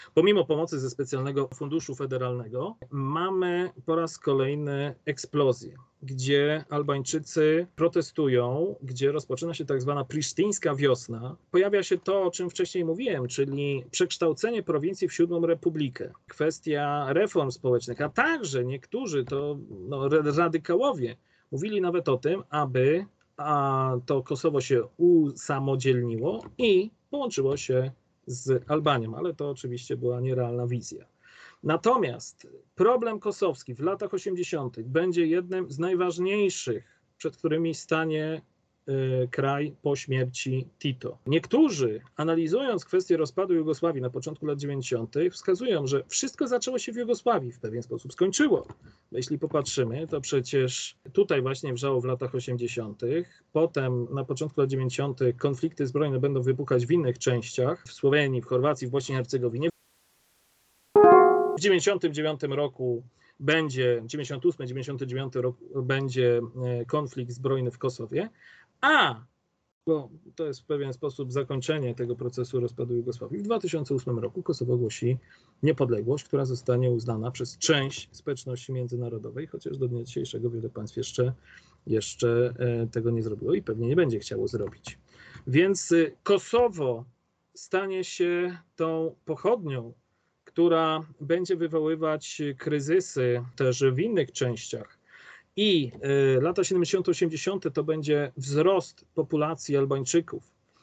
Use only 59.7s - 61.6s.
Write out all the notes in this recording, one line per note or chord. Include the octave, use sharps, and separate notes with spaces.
G#4
F4
F#4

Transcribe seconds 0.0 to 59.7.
pomimo pomocy ze specjalnego funduszu federalnego, mamy po raz kolejny eksplozję, gdzie Albańczycy protestują, gdzie rozpoczyna się tak zwana prisztyńska wiosna. Pojawia się to, o czym wcześniej mówiłem, czyli przekształcenie prowincji w siódmą republikę, kwestia reform społecznych, a także niektórzy to no, radykałowie mówili nawet o tym, aby a to Kosowo się usamodzielniło i połączyło się z Albanią, ale to oczywiście była nierealna wizja. Natomiast problem kosowski w latach 80. będzie jednym z najważniejszych, przed którymi stanie kraj po śmierci Tito. Niektórzy, analizując kwestię rozpadu Jugosławii na początku lat 90., wskazują, że wszystko zaczęło się w Jugosławii, w pewien sposób skończyło. Jeśli popatrzymy, to przecież tutaj właśnie wrzało w latach 80., potem na początku lat 90. konflikty zbrojne będą wybuchać w innych częściach, w Słowenii, w Chorwacji, w Bośni i Hercegowinie.